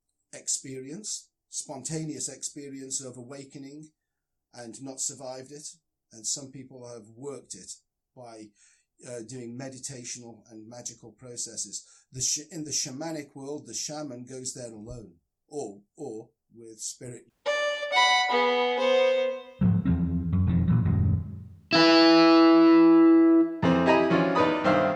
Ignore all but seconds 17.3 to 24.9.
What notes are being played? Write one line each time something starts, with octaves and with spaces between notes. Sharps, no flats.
D5
F#5 B5
B3 G#4
B3 C5
G#2 F3 F#3
E2 E3 F3 C4
F#2
E1 F2 D#3 F3
A#2 E3 F#3
D#1 F#2 F#3 G#3
E4 B4
F2 E3 C4
E4 G4 D#5 G#5 A#5 B5
E3 F3 C#4 D4 F4 F#4
E2 D#4 B4 D5 B5 D#6
B1 G2 D#3 C5 E5 F5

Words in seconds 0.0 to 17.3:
experience, spontaneous experience of awakening and not survived it. And some people have worked it by uh, doing meditational and magical processes. The sh- in the shamanic world, the shaman goes there alone or, or with spirit